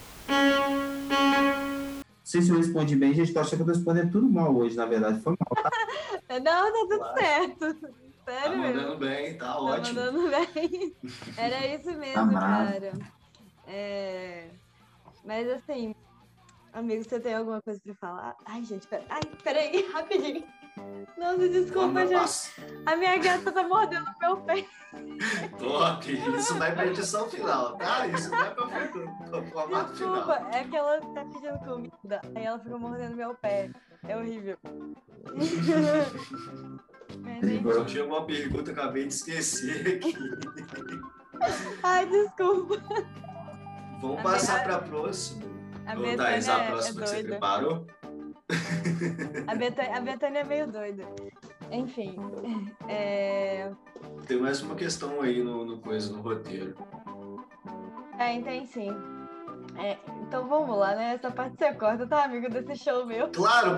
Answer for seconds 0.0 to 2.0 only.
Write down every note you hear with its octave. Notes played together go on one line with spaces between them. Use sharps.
C#4
C#4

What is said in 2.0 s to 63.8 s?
sei se eu respondi bem, gente, tô achando que eu tô respondendo tudo mal hoje, na verdade. Foi mal, tá? Não, tá tudo certo. Tá Sério mesmo. mandando bem, tá Tá ótimo. mandando bem. Era isso mesmo, Tá cara. É... Mas assim, amigo, você tem alguma coisa pra falar? Ai, gente, pera... Ai, peraí, rapidinho. Nossa, desculpa, gente. A minha gata tá mordendo meu pé. Top! Isso vai pra edição final, tá? Isso vai pra formato Desculpa, final. é que ela tá pedindo comida, aí ela fica mordendo meu pé. É horrível. Enfim. Eu tinha uma pergunta, acabei de esquecer aqui. Ai, desculpa. Vamos A passar para a próxima. A Ô, Thaís, a é próxima que você preparou? A Betânia, a Betânia é meio doida. Enfim. É... Tem mais uma questão aí no, no coisa, no roteiro. Tem, tem sim. É, então vamos lá, né? Essa parte você corta, tá, amigo, desse show meu. Claro,